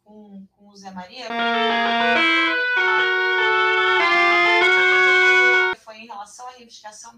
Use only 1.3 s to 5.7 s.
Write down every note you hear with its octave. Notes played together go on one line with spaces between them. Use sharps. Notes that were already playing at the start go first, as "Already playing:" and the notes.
Already playing: A#3
A#4
A4
G#4
A#4
B4
E4 C5
B4
F#4 A#4
A4
A#4
A4
F4 G4
G4
G#4
A4
F#4 A#4
C5
C#5
C5
B4
A#4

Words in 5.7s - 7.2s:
foi em relação à reivindicação